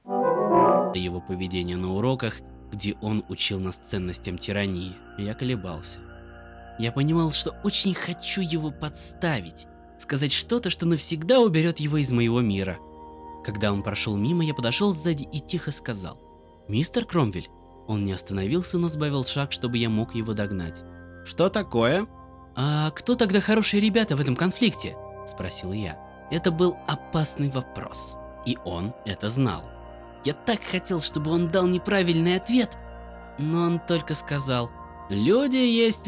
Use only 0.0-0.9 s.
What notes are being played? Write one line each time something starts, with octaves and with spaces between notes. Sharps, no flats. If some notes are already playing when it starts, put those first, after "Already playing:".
G3 B3
D#3 F3 B4 C5
G#3 F#4
C3 F3 F#3 E4 F4
F#3 B3 G#4 D5
F#3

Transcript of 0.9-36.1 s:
его поведение на уроках, где он учил нас ценностям тирании. Я колебался. Я понимал, что очень хочу его подставить, сказать что-то, что навсегда уберет его из моего мира– когда он прошел мимо, я подошел сзади и тихо сказал. «Мистер Кромвель». Он не остановился, но сбавил шаг, чтобы я мог его догнать. «Что такое?» «А кто тогда хорошие ребята в этом конфликте?»– спросил я. Это был опасный вопрос, и он это знал. Я так хотел, чтобы он дал неправильный ответ, но он только сказал «Люди есть